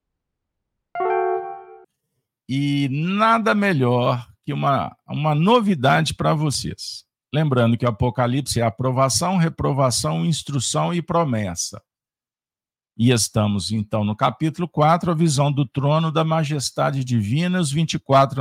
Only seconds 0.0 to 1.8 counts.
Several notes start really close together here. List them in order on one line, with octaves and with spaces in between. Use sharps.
F5 F#4 A4 G5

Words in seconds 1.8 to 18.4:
E nada melhor que uma, uma novidade para vocês. Lembrando que o Apocalipse é aprovação, reprovação, instrução e promessa. E estamos, então, no capítulo 4, a visão do trono da majestade divina, os 24